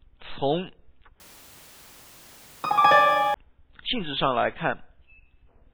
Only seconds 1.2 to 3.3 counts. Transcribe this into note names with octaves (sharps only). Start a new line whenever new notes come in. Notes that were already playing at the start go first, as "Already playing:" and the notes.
D#6
G#5
D6
G#5
D5